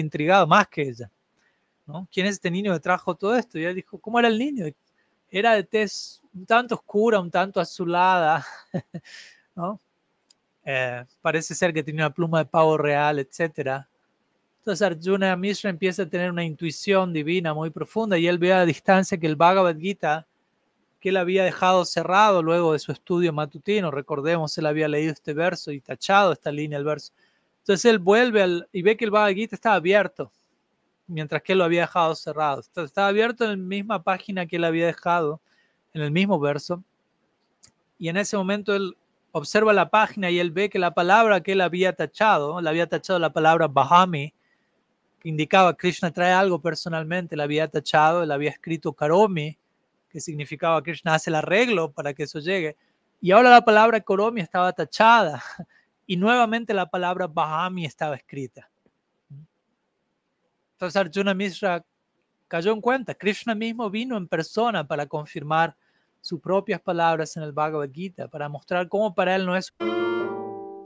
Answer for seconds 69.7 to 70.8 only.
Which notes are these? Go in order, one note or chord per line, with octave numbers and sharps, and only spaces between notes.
A2 F4
A#3
G3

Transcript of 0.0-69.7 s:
intrigado, más que ella. ¿Quién es este niño que trajo todo esto? Y él dijo, ¿cómo era el niño? Era de tez un tanto oscura, un tanto azulada, ¿no? Eh, parece ser que tenía una pluma de pavo real, etc. Entonces Arjuna Mishra empieza a tener una intuición divina muy profunda y él ve a distancia que el Bhagavad Gita, que él había dejado cerrado luego de su estudio matutino, recordemos, él había leído este verso y tachado esta línea, el verso. Entonces él vuelve y ve que el Bhagavad Gita está abierto mientras que él lo había dejado cerrado. Estaba abierto en la misma página que él había dejado, en el mismo verso. Y en ese momento él observa la página y él ve que la palabra que él había tachado, le había tachado la palabra Bahami, indicaba Krishna trae algo personalmente, la había tachado, él había escrito Karomi, que significaba Krishna hace el arreglo para que eso llegue. Y ahora la palabra Karomi estaba tachada y nuevamente la palabra Bahami estaba escrita. Entonces Arjuna Mishra cayó en cuenta. Krishna mismo vino en persona para confirmar sus propias palabras en el Bhagavad Gita, para mostrar cómo para él no es